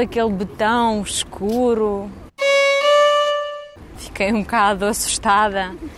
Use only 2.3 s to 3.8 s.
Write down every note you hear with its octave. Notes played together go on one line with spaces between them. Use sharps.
C#5
D5